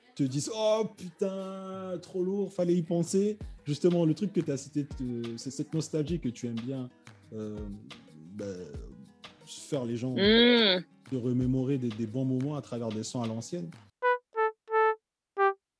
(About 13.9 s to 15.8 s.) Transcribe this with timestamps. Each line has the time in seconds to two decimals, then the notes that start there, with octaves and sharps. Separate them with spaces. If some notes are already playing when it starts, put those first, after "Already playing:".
14.03 B4
14.37 A4
14.70 A4
15.38 G4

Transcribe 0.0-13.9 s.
te disent oh putain trop lourd fallait y penser justement le truc que tu as cité c'est cette nostalgie que tu aimes bien euh, bah, faire les gens Mmh. de remémorer des, des bons moments à travers des sons à l'ancienne